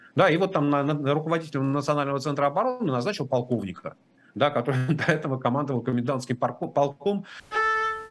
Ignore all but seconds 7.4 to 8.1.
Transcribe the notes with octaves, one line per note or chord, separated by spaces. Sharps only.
A4